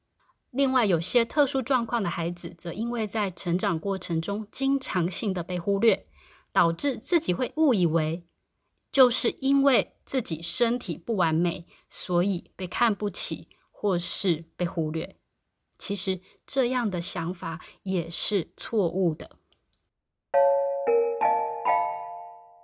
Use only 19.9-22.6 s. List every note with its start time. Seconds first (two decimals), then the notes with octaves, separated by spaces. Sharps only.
20.34 C#5 F5 A5
20.87 A#4 G#5
21.21 D#5 F5 G#5 A5
21.65 D#5 F5 G5 A5 B5